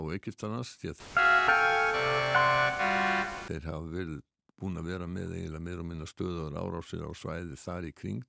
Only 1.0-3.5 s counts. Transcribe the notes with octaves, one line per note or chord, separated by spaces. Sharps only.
F#4 G#4 E5 F5
A4 F5 G5 G#5 C#6
C3 D5 C#6
F#5 C6
G3 F4 F#4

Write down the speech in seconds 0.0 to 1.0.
og Egyptanas því að